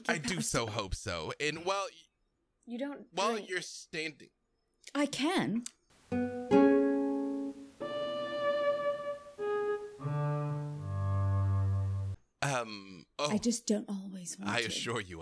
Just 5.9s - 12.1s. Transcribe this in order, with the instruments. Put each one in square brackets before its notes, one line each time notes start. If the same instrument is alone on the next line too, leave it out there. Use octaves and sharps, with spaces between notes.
[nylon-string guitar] B3
A3 C#4 G#4
[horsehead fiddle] D5
G#4
[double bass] D3
G2